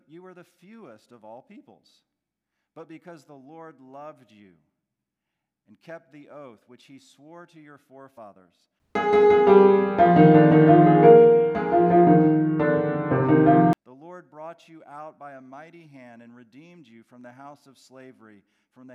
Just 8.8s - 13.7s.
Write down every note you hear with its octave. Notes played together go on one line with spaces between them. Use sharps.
G#3 G#4
G#3 G#4
G#3 G#4
G3 G4
F3 F4
D#3 D#4
D3 D4
D#3 D#4
F3 F4
G#3 G#4
A#3 A#4
G#3 G#4
F3 F4
F3 F4
D#3 D#4
D3 D4
C3 C4
D#3 D#4
F3 F4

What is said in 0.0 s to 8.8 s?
you were the fewest of all peoples but because the Lord loved you and kept the oath which he swore to your forefathers.